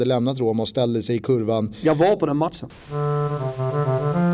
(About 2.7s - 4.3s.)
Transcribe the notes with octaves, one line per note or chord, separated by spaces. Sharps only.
D3
D3
C3
C3
D3
C3
D3
F3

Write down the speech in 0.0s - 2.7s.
lämnat Roma och ställde sig i kurvan. Jag var på den matchen.